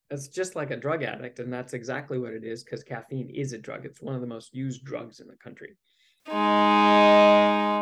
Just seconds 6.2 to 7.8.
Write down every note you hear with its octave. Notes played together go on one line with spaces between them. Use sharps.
G#3 D#4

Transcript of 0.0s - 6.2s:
It's just like a drug addict. And that's exactly what it is because caffeine is a drug. It's one of the most used drugs in the country.